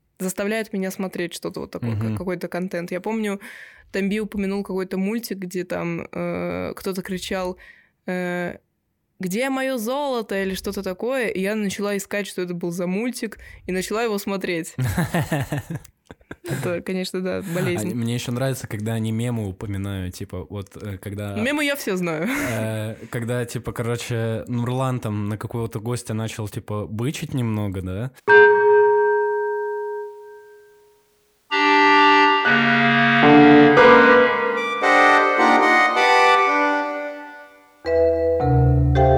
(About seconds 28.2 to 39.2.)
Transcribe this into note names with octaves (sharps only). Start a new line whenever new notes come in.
G#4 A#5 G6
D4 G4 A#5
C#3 A#3 F#6
D3
G#3 A#3 C#4 B4 D6
D6
D4 G4 A4 C5 D#5 F#5
A#3 D4 D#4 F4 G4 F#5
D#5 F#5 C6
G4 B4 F#5 A5 B5 D6
D4
E2 B4 E5
D2 C3 A#4
G4 A4 C5 E5 F5 G5